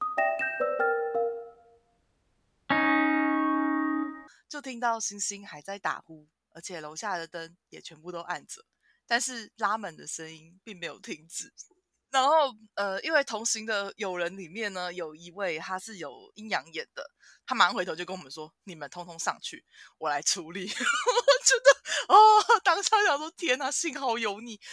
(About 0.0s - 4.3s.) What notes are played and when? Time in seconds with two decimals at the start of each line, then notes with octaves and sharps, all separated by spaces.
0.01 D#6
0.17 D5 E5 G5 A#6 E7
0.39 G6 A#6 E7
0.60 B4 C5 D5 E6
0.79 A#4 G5 F6 A6
1.14 A#4 F5
2.70 C#4 D#4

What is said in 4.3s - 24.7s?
就听到星星还在打呼。而且楼下的灯也全部都暗着，但是拉门的声音并没有停止。然后，呃，因为同行的友人里面呢，有一位他是有阴阳眼的，他马上回头就跟我们说：“你们通通上去，我来处理。”我觉得，哦，当下想说：“天哪，幸好有你，